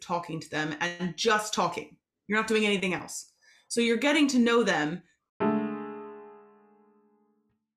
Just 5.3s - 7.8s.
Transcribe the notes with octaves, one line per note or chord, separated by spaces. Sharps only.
D3 G#3 A3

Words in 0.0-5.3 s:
talking to them and just talking. You're not doing anything else. So you're getting to know them